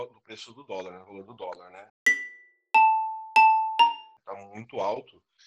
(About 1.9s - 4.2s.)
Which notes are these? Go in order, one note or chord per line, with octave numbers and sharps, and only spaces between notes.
B6
A5
A5
A#5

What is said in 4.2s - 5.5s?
Está muito alto.